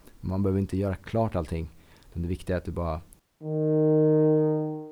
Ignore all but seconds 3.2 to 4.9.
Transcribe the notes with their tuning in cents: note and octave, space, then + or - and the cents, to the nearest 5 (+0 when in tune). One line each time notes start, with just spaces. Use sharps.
D#3 -15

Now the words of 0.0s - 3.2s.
Man behöver inte göra klart allting. Det viktiga är att du bara